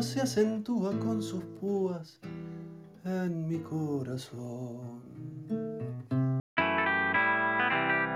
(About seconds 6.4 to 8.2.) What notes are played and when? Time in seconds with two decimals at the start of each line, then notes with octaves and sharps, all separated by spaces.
6.58 F#2 E3 A3 E4
6.78 A4
6.86 G4
7.14 A2 G3 E4
7.60 B3
7.70 C2 C3 E3 G3 C4
7.90 G4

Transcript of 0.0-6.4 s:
se acentúa con sus púas en mi corazón.